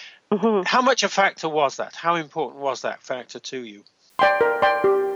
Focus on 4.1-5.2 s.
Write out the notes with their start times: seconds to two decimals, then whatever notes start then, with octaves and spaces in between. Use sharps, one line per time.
4.19 D5 G5 C6
4.41 A#4
4.62 D5 G5 C6
4.84 G4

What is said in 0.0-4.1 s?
Mm-hmm. How much a factor was that? How important was that factor to you?